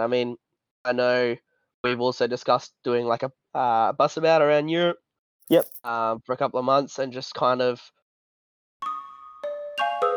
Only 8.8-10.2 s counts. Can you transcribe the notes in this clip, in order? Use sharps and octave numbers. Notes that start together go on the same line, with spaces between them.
C#6 D#6
D5
F5 G#5 C#6 G6 F7
G#4 B4 C5 D#6 E6